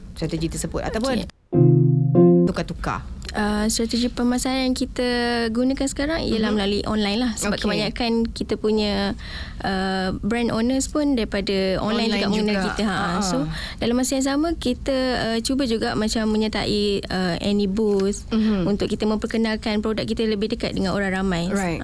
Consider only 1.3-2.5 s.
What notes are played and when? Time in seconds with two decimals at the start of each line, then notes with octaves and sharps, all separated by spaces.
1.53 C3 D#3 C4 F4
2.15 F3 C4 F4 C5